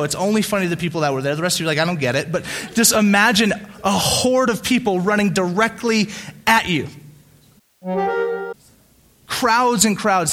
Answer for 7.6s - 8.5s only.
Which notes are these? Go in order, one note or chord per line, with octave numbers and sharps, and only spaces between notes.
F#3
G4
A#4